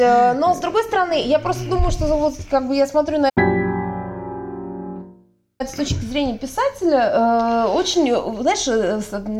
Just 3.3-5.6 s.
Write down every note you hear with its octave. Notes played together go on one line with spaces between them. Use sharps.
A#1 F#2 G4 B5 G#6 B6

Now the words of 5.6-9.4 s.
это с точки зрения писателя, э, очень, знаешь, э,